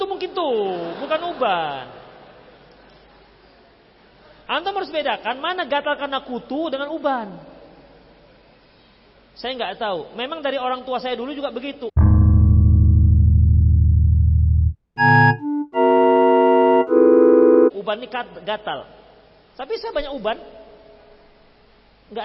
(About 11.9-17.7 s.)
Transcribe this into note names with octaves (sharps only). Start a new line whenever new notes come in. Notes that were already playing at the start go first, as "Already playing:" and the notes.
D#1 G#2
A#2 D3 B3 G#5 A#5 G#6
D4
C4 F#4 A#4 E5 A#5
C4 E4 F4 G#4 A4 B4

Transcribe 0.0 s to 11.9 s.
tuh mungkin tuh, bukan uban. Antum harus bedakan mana gatal karena kutu dengan uban. Saya nggak tahu. Memang dari orang tua saya dulu juga begitu,